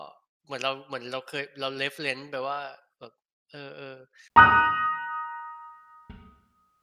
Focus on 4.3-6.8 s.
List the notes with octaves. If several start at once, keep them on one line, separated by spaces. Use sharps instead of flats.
A#5 D#6 F#6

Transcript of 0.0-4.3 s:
เหมือนเราเหมือนเราเคยเรา reference ไปว่า แบบเออเออ